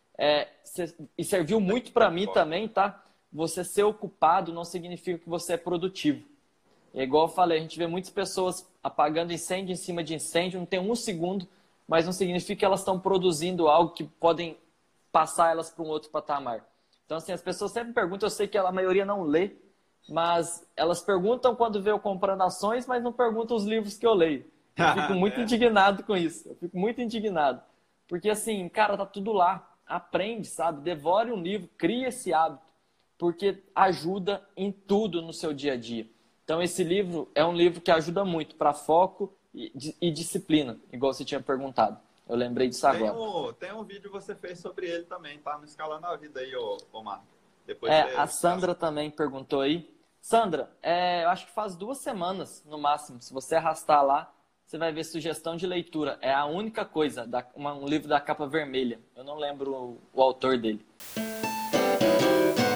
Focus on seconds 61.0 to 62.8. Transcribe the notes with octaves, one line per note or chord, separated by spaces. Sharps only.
A3
A5
G3 A3 B3 C4 D4
F3 G#3 B3 C#4 D#4 E4
D#3 G3 E4 F#4 C5 D5
G#2 D3 B3 F#4 C5 F#5